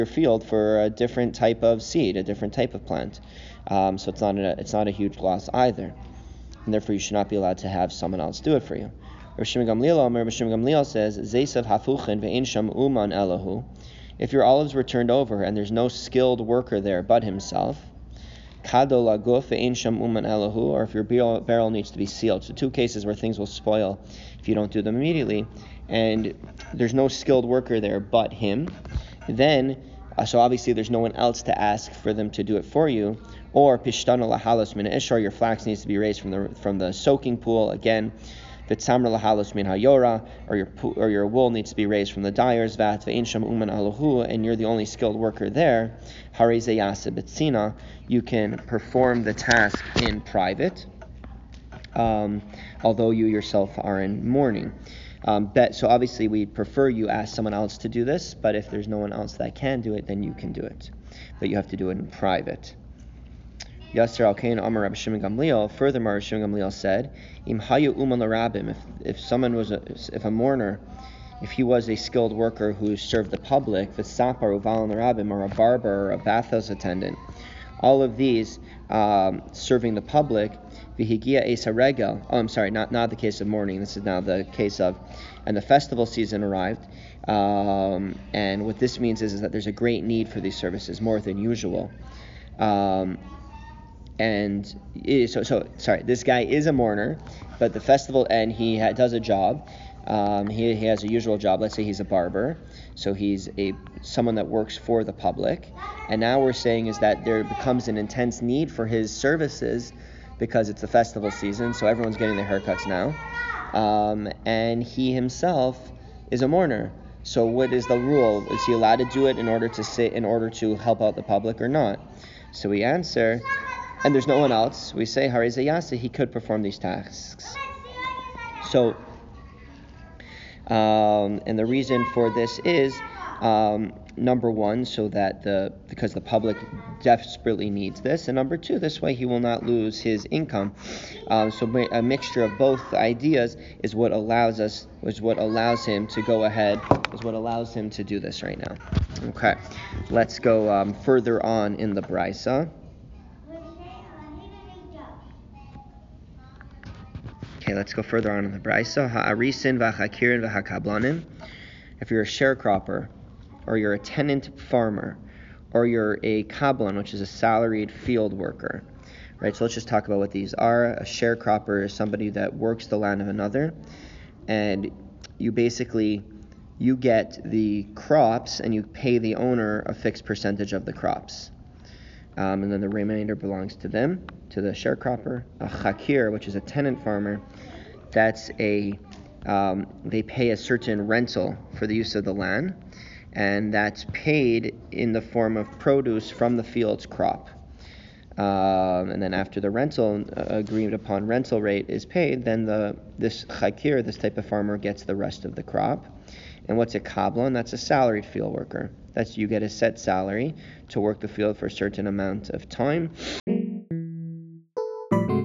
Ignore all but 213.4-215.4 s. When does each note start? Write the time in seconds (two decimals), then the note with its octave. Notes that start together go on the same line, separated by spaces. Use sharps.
213.47 F#3 G#3 A#3
213.91 E3
214.77 A4 B4
215.11 A2 F3 G3 D5 B5
215.27 G2 C3 G#3 A3 F#4 C6